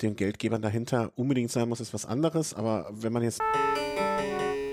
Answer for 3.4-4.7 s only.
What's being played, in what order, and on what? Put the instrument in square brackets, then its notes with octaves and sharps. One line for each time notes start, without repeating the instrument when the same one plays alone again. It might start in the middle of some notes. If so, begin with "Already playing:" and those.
Already playing: [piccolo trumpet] A4
[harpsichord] C#3
D4
[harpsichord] G3 [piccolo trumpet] A4
[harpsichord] C#3
[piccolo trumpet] F#4
[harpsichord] C#3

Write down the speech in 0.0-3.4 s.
den Geldgebern dahinter unbedingt sein muss, ist was anderes, aber wenn man jetzt